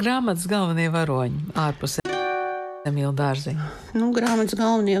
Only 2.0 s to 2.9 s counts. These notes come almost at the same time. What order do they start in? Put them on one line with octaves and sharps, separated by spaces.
F#4 D5 G5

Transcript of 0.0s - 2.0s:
grāmatas galvenie varoņi ārpus